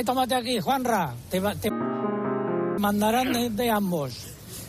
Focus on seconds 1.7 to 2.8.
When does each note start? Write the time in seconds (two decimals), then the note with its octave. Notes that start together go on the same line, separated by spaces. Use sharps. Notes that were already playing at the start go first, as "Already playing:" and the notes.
Already playing: A#2 D#4 G#4
1.80 C3
2.03 G#3
2.24 C3
2.48 F3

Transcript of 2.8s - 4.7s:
mandarán de, de ambos.